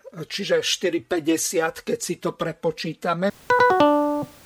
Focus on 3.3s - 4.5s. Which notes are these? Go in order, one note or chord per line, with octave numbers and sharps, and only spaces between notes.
B4
B4
F#4
D4